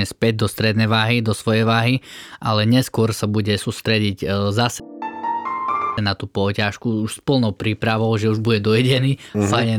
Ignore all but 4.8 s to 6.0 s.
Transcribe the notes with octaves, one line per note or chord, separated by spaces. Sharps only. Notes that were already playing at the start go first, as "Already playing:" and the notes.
Already playing: E3 A#3 D4
A5
A#5
C6
D6
C6
D6